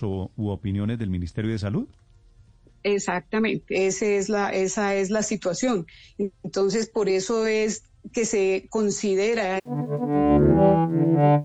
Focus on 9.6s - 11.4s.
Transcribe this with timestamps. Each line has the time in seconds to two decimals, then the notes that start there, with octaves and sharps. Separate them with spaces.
9.68 D3 B3
9.79 B3
9.84 D3 A3
9.99 D3 B3
10.15 D2 G3
10.30 E2
10.40 A3
10.45 E3
10.51 G3
10.61 E2
10.77 E2
10.92 D3
11.07 D3
11.23 G3